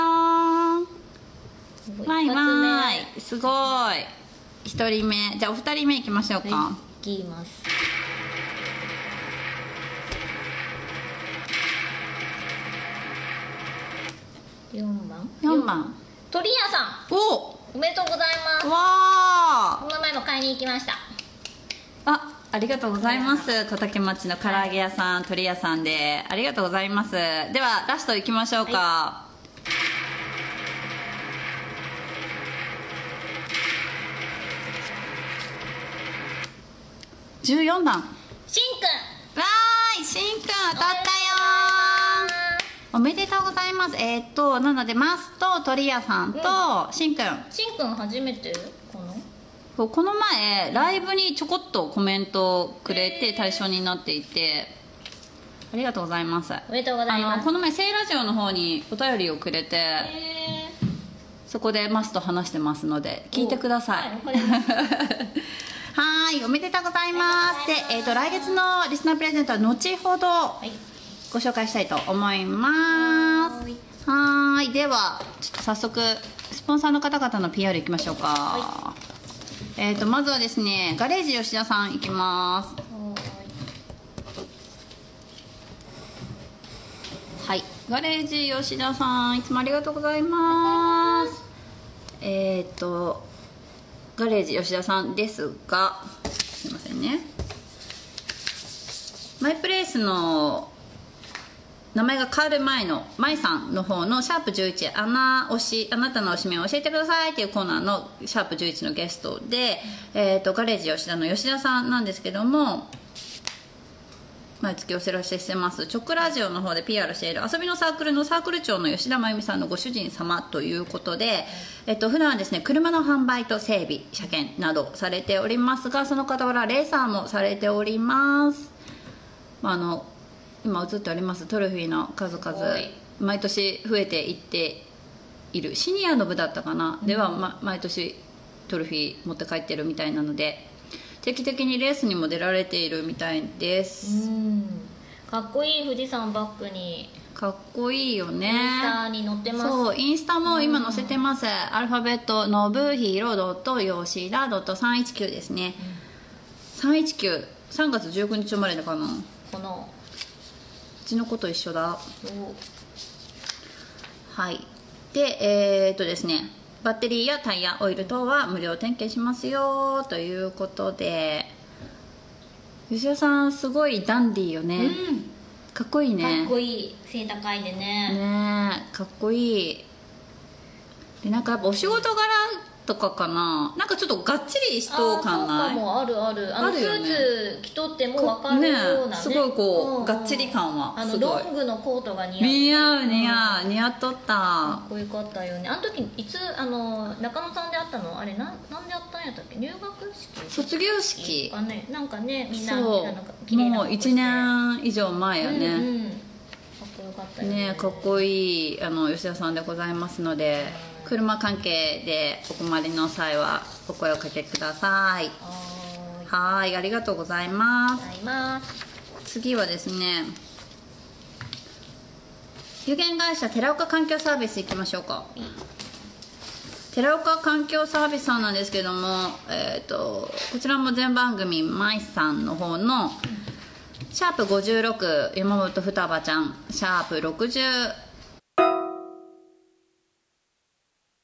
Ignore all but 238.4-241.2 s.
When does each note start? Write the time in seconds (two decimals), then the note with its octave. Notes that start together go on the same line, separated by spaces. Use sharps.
238.58 E4 F#4 E5 F5 D#6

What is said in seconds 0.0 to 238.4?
ーわい。わいすごい。一人目。じゃあお二人目いきましょうか、はい、いきます。4番？4番。鳥屋さおん。おめでとうございます。わあこの前も買いに行きました。あありがとうございます。小竹町の唐揚げ屋さん鳥屋さんで。ありがとうございます。ではラストいきましょうか、14番。わしんくん。ーいしんくん当たったよーおめでとうございます。えー、っとなのでマスと鳥屋さんとしん。くん。しんくん初めてこの？そうこの前ライブにちょこっとコメントをくれて対象になっていて。ありがとうございます。おめでとうございます。あのこの前聖ラジオの方にお便りをくれてえそこでマスと話してますので聞いてください。はい おめでとうございます。で、えー、と来月のリスナープレゼントは後ほど。はいご紹介したいと思います。はーい。はーい。ではちょっと早速 スポンサーの方々の PR いきましょうか、は えー、とまずはですねガレージ吉田さんいきます。はい。ガレージ吉田さんいつもありがとうございます。えっ、とガレージ吉田さんですがすいませんね。マイプレイスの 名前が変わる前のマイさんの方のシャープ11あな推しあなたの推し名を教えてくださいっていうコーナーのシャープ11のゲストで、えー、とガレージ吉田の吉田さんなんですけども毎月お知らせしてます。チョクラジオの方で PR している遊びのサークルのサークル長の吉田真由美さんのご主人様ということで、えっと普段はですね車の販売と整備車検などされておりますがその傍らレーサーもされております、ま、あの今映っておりますトロフィーの数々。はい。毎年増えていっている。シニアの部だったかな、では、ま、毎年トロフィー持って帰ってるみたいなので定期的にレースにも出られているみたいです、うん。かっこいい富士山バックにかっこいいよね。インスタに載ってます。そうインスタも今載せてます、アルファベットのブーヒーロドットヨシダドット319ですね、3193月19日生まれだかな？うこのちの子と一緒だ。おはい。でえー、っとですね。バッテリーやタイヤオイル等は無料点検しますよということで。吉田さんすごいダンディーよね、うん。かっこいいね。かっこいい。背高いでね。ねえかっこいい。でなんかやっぱお仕事柄とかかな。なんかちょっとがっちりしとう感ない？かも。あるある。あのあるよね。スーツ着とっても分かるようなね。ねすごいこうんがっちり感はあのすごい。ロングのコートが似合う。似合う似う。合う似合っとっかったこよかったよね。あの時いつあの中野さんで会ったの？あれなんなんで会ったんやったっけ？入学式？卒業式？かねなんかねみんなそう。もうな服して。1年以上前やうんね、う ん。かっこよかったよね。ねかっこいいあの吉田さんでございますので車関係でお困りの際はお声をかけください。はーい。はいありがとうございます。次はですね有限会社寺岡環境サービス行きましょうか。寺岡環境サービスさんなんですけども、えー、とこちらも全番組マイさんの方の シャープ56山本双葉ちゃんシャープ60